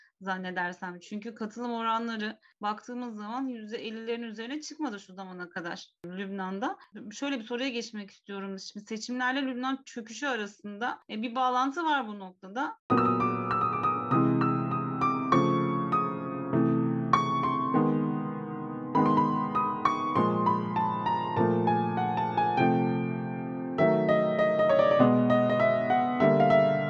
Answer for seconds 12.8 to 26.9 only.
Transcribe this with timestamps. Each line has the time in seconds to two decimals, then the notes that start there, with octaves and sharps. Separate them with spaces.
12.90 A#2 F#3 B3 D#6
12.97 E6
13.05 D#6
13.20 D6
13.51 E6
13.61 D#6
13.73 D6
13.83 D#6
14.11 C3 E3 G#3 D#6
14.41 E6
14.71 D#6
15.01 D6
15.32 C#3 F3 A3 C#6
15.92 D#6
16.53 C3 E3 A3
17.13 C#6
17.43 C6
17.74 D#3 G#3 B3
18.95 D#3 G#3 B3 B5
19.06 C6
19.17 B5
19.55 D#6
19.85 C#6
20.16 A#2 F3 G#3 C6
20.46 B5
20.76 A5
21.06 A#5
21.36 A#2 F3 A3 A5
21.67 G#5
21.97 F#5
22.17 A5
22.37 G#5
22.57 C3 F3 A3 G5
23.78 D#3 F#3 A3 E5
24.09 D#5
24.39 D#5
24.59 D#5
24.69 C#5
24.79 D5
24.91 D5
24.99 B2 G#3 B3 D#5
25.30 D#5
25.49 D#5
25.60 E5
25.90 F#5
26.20 D3 G3 A#3 E5
26.40 F5
26.50 E5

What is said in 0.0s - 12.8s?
zannedersem. Çünkü katılım oranları baktığımız zaman %50'lerin üzerine çıkmadı şu zamana kadar Lübnan'da. Şöyle bir soruya geçmek istiyorum. Şimdi seçimlerle Lübnan çöküşü arasında e, bir bağlantı var bu noktada.